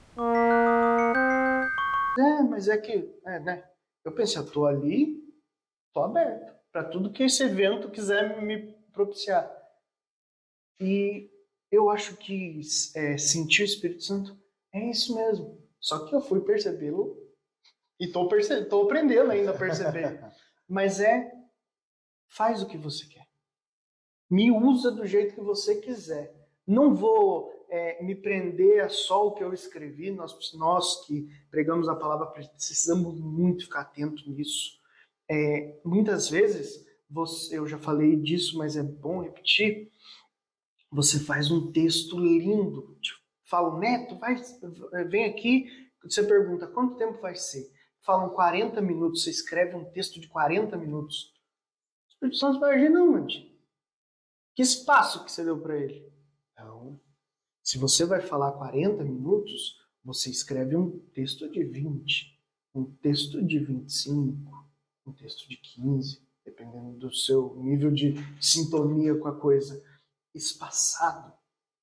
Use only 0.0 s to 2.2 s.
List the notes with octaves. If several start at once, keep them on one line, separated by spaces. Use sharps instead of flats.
A#3 D6
B6
F#6
D#6
D#6
C#7
C4 G6
C7
G6
G6
C#6
C#6